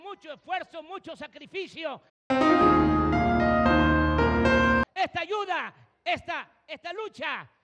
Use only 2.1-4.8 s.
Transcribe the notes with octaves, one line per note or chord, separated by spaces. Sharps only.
C4
D#4
F4
F1 D#2 D#3 G#4
C2 A#2 F5
D#5
D#2 D#3 C5
C2 A#2 A#4
C5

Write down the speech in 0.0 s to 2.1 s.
mucho esfuerzo, mucho sacrificio,